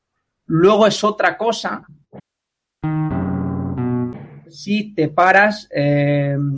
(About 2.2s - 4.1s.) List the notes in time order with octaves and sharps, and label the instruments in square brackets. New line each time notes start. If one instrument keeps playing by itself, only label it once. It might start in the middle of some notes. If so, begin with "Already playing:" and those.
[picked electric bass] D#3
F#2 C3
B2